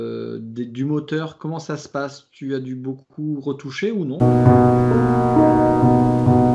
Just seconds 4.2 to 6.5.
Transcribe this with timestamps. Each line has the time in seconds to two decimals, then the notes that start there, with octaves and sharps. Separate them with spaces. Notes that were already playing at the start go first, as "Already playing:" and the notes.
Already playing: B2 A#3 D#4
4.46 B2
4.91 A#3
5.36 D#4
5.82 B2
6.26 B2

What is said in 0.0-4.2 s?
du moteur, comment ça se passe? Tu as dû beaucoup retoucher ou non?